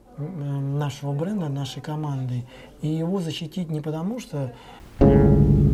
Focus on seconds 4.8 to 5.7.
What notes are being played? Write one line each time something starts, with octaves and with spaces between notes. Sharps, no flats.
G1 C#2 A2 C#3